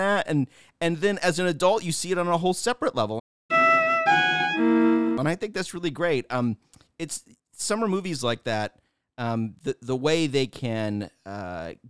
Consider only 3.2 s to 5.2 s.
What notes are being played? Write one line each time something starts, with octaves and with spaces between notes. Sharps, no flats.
E5
F#5 G#5
A#3 E4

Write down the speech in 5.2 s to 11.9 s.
And I think that's really great. Um, it's summer movies like that, um, the the way they can uh,